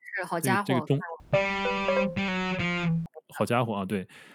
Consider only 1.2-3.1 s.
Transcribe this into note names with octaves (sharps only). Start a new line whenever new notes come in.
G3 D5
B4
C#5
C5
G3
F#3
F3